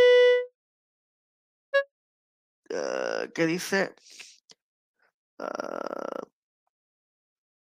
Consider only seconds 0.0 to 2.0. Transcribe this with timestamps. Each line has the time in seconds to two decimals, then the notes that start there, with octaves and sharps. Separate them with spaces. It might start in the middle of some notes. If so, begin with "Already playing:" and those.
Already playing: B4
1.74 C#5